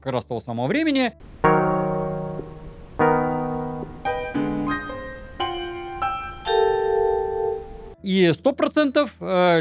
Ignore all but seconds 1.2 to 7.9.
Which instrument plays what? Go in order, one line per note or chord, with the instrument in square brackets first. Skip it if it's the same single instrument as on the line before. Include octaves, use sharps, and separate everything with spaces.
[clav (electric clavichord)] D#3 F#3 A#4 C5 C#5
D#3 B3 A#4
[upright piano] B4 D#5 G5
D3 G#3 B3
C6 D#6 G6 A#6
C5
F4 F#5 G5 C6 F#7
G5 E6
[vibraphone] G4 A4 A#4 F5 G5 A5